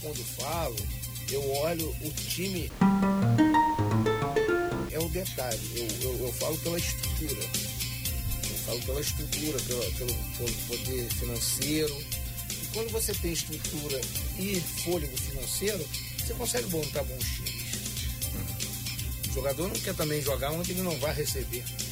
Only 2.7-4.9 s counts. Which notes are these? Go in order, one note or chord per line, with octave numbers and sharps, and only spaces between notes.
G3
G3
A#2
D#4
A#5
G#2
A2
A4
C#3
A4
F4
C2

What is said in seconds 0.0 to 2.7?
quando falo, eu olho, o time